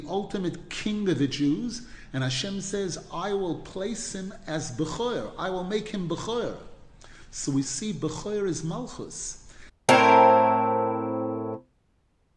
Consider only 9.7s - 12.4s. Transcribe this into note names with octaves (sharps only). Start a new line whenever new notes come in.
A2 C4 E4 A#4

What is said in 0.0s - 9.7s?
ultimate king of the Jews, and Hashem says, "I will place him as bechoyer. I will make him bechoyer." So we see bechoyer is malchus.